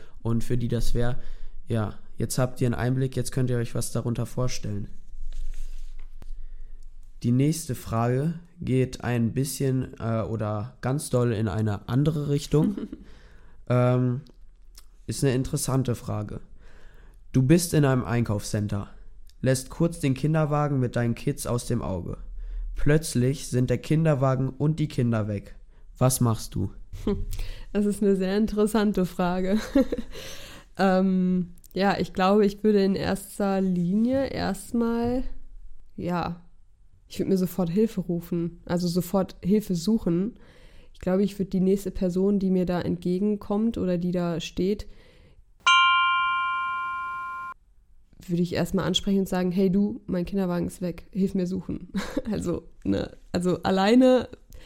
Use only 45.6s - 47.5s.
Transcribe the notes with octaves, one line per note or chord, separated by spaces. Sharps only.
C6 F6 D7 F7 G7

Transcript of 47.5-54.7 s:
würde ich erstmal ansprechen und sagen, hey du, mein Kinderwagen ist weg, hilf mir suchen. Also, ne, also alleine